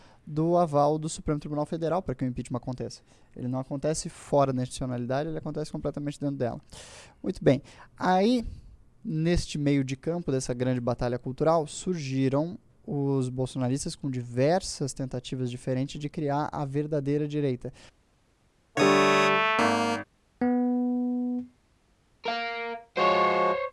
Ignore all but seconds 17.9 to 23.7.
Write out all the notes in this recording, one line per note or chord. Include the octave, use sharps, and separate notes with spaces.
D3 G3 A3 C#5 D#6
G#1 A#3
B3
A#4 F5
F3 G#3 F#4 C5 C#5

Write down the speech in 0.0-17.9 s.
do aval do Supremo Tribunal Federal para que o impeachment aconteça. Ele não acontece fora da institucionalidade, ele acontece completamente dentro dela. Muito bem. Aí, neste meio de campo dessa grande batalha cultural, surgiram os bolsonaristas com diversas tentativas diferentes de criar a verdadeira direita.